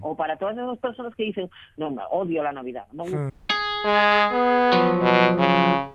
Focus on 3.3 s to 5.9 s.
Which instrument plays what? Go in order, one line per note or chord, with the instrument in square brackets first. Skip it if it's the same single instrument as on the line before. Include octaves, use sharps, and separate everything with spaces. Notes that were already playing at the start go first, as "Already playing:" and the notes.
[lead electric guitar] G#4
[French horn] G#3
B3
[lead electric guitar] F3 F#3
[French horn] B2
C#3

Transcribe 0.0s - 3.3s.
O para todas esas personas que dicen, no, me odio la Navidad, no me gusta